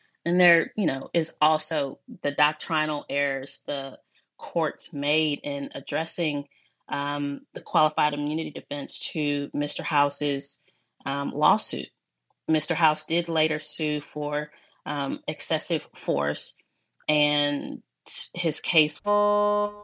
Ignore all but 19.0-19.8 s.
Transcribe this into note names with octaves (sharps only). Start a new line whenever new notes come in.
G#3